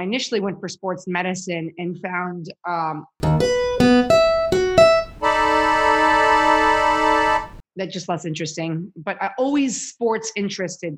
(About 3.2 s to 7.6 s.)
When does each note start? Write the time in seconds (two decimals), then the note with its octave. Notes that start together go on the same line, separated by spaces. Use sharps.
3.23 D#2
3.40 B4
3.80 B3
4.10 E5
4.52 F#4
4.78 E5
5.22 D#4 A4 D5 A5 B5